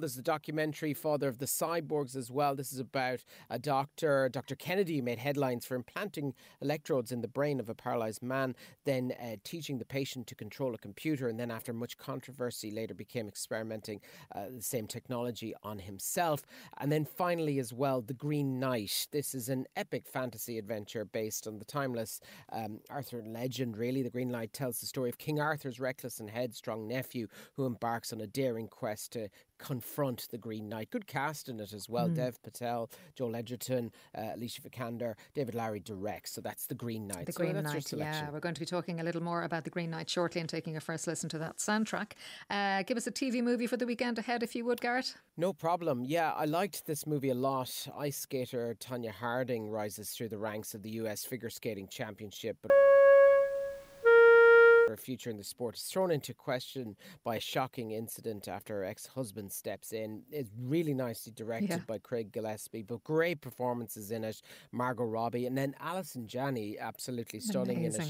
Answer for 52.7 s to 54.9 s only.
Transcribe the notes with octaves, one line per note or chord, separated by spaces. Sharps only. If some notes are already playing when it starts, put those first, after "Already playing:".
Already playing: C#5
A#4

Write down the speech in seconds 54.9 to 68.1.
her future in the sport is thrown into question by a shocking incident after her ex husband steps in. It's really nicely directed yeah. by Craig Gillespie, but great performances in it. Margot Robbie, and then Allison Janney, absolutely stunning Amazing, in it.